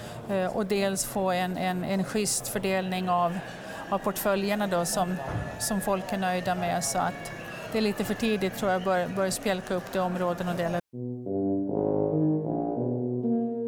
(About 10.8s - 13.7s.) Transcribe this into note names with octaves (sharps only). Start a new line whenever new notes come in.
B2
G2
G#1
D#3
A#1
B2
A#3